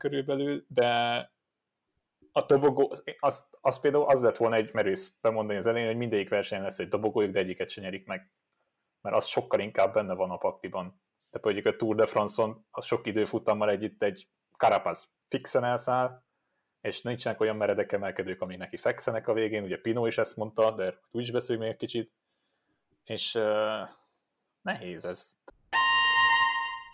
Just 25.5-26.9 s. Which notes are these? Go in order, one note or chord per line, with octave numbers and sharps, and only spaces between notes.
A#5 C6